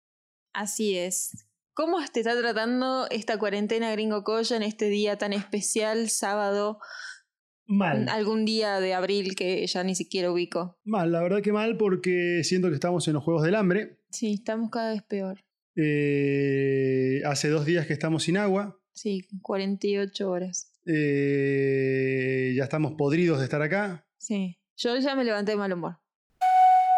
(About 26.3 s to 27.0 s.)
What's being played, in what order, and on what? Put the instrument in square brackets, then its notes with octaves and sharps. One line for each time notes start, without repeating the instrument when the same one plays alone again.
[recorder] F#5